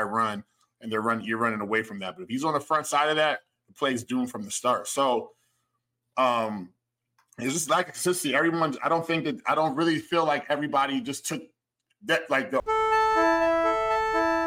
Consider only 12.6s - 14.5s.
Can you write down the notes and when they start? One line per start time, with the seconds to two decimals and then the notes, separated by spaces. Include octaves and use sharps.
12.68 A4
12.92 A5
13.16 E4
13.41 E5
13.65 A4
13.90 A5
14.14 E4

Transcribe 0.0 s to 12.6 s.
run and they're running. You're running away from that. But if he's on the front side of that, the play's doomed from the start. So, um, it's just like consistency. Everyone, I don't think that I don't really feel like everybody just took that like the